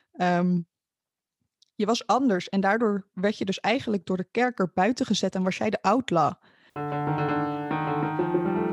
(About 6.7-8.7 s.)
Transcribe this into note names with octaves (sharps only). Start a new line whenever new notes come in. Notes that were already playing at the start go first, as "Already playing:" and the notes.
D3
D3
D#3
D3
D3
D#3
D3
D#3
F3
F3
G3
A3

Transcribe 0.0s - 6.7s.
um, je was anders en daardoor werd je dus eigenlijk door de kerker buiten gezet en was jij de outlaw.